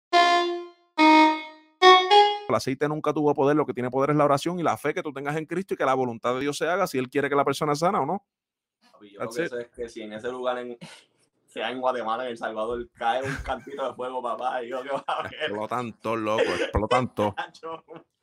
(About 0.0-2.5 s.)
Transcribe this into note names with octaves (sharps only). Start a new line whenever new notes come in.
F4
D#4
F#4
G#4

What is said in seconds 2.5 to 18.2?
El aceite nunca tuvo poder, lo que tiene poder es la oración y la fe que tú tengas en Cristo y que la voluntad de Dios se haga si Él quiere que la persona sana o no. Yo lo que es que si en ese lugar en, sea en Guatemala, en El Salvador, cae un cantito de fuego, papá. Y yo, ¿qué va a ver? Explotan todo, loco, explotan todo.